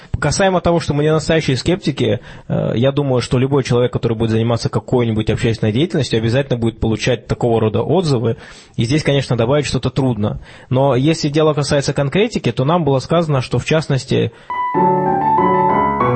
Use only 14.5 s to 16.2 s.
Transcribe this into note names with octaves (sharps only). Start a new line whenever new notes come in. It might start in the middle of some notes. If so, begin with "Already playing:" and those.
Already playing: B5
D3 F#3 A5
A5
D2 G5
A5
D3 F#3 B5
A5
C#2 B5
B2 C#6